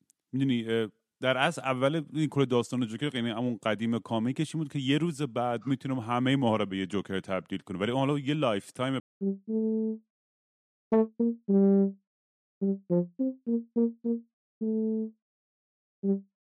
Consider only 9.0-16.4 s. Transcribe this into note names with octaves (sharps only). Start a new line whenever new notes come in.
G3
A3
A3
A#3
G3
G3
F3
C4
A#3
A#3
A#3
A3
G3